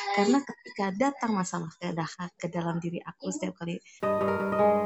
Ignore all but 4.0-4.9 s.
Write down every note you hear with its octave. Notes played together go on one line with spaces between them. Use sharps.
G2 D#5
G2
A#4
G2
D#5
G#3